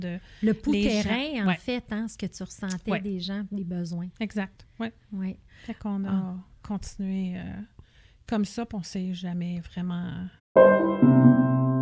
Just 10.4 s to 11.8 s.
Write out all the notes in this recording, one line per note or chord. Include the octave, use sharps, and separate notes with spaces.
G3 C5
E4
C3
C3